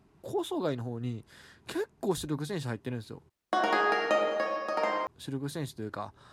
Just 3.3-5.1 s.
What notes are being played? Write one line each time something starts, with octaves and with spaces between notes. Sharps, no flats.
F#4
A#4
G#4
A#4
D#5
C#5
D#5
A#4
C5